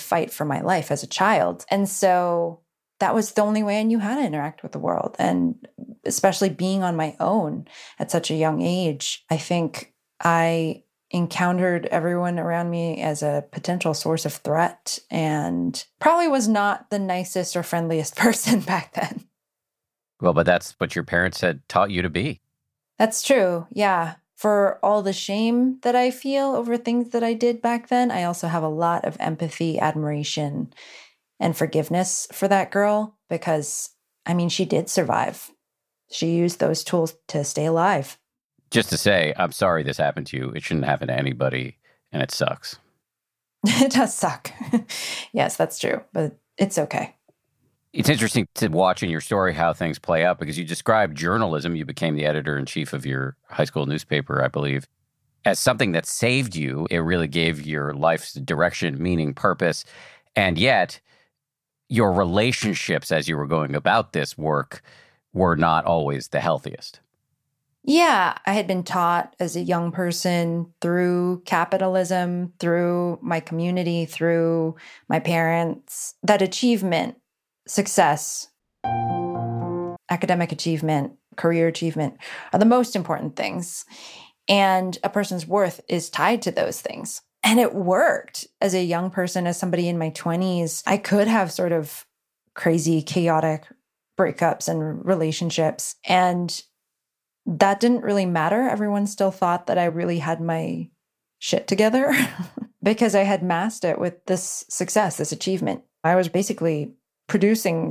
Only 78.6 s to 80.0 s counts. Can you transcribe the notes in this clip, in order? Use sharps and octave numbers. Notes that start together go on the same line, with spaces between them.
A#2 G5
F3
A#2
F3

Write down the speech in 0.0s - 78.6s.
fight for my life as a child. And so that was the only way I knew how to interact with the world. And especially being on my own at such a young age, I think I encountered everyone around me as a potential source of threat and probably was not the nicest or friendliest person back then. Well, but that's what your parents had taught you to be. That's true. Yeah. For all the shame that I feel over things that I did back then, I also have a lot of empathy, admiration, and forgiveness for that girl because, I mean, she did survive. She used those tools to stay alive just to say, I'm sorry this happened to you. It shouldn't happen to anybody, and it sucks. it does suck. yes, that's true, but it's okay. It's interesting to watch in your story how things play out because you described journalism. You became the editor in chief of your high school newspaper, I believe, as something that saved you. It really gave your life's direction, meaning, purpose. And yet, your relationships as you were going about this work were not always the healthiest. Yeah, I had been taught as a young person through capitalism, through my community, through my parents, that achievement, success,